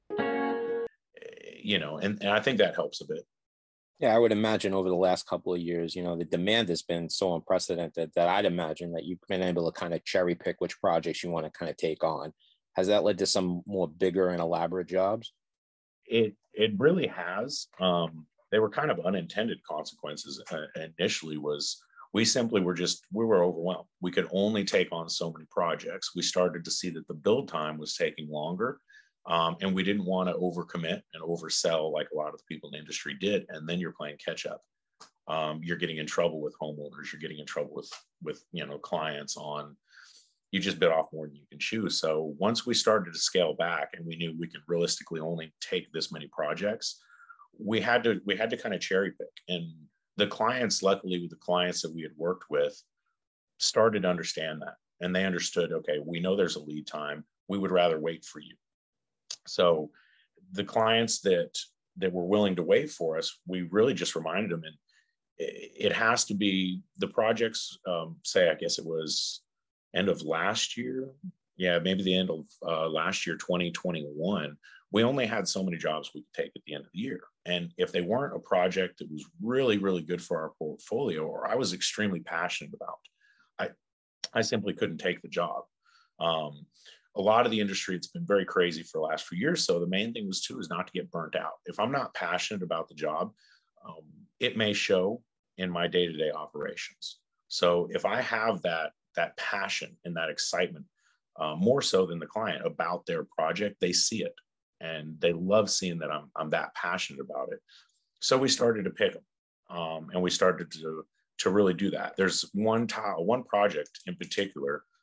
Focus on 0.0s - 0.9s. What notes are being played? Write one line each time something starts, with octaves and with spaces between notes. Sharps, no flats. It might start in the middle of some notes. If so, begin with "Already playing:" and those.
G#4
A#3 C#4 F#4 A#4 C#5
A#4
A#4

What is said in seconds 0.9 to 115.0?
you know and, and i think that helps a bit yeah i would imagine over the last couple of years you know the demand has been so unprecedented that i'd imagine that you've been able to kind of cherry pick which projects you want to kind of take on has that led to some more bigger and elaborate jobs it it really has. Um, they were kind of unintended consequences. Uh, initially, was we simply were just we were overwhelmed. We could only take on so many projects. We started to see that the build time was taking longer, um, and we didn't want to overcommit and oversell like a lot of the people in the industry did. And then you're playing catch up. Um, you're getting in trouble with homeowners. You're getting in trouble with with you know clients on you just bit off more than you can chew. So once we started to scale back and we knew we could realistically only take this many projects, we had to we had to kind of cherry pick. And the clients, luckily, with the clients that we had worked with, started to understand that. And they understood, okay, we know there's a lead time. We would rather wait for you. So the clients that that were willing to wait for us, we really just reminded them and it has to be the projects um, say i guess it was end of last year, yeah, maybe the end of uh, last year, 2021, we only had so many jobs we could take at the end of the year. And if they weren't a project that was really, really good for our portfolio or I was extremely passionate about, I, I simply couldn't take the job. Um, a lot of the industry it's been very crazy for the last few years so the main thing was too is not to get burnt out. If i'm not passionate about the job um, it may show in my day-to-day operations. So if i have that that passion and that excitement uh, more so than the client about their project they see it. And they love seeing that i'm, I'm that passionate about it. So we started to pick them um, and we started to to really do that. There's one tile one project in particular